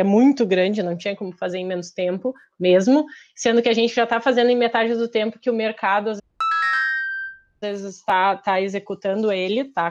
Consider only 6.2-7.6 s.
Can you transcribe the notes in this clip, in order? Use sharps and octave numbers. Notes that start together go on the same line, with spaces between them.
E6
G#6
A#6
G6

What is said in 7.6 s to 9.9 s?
vezes está tá executando ele, tá?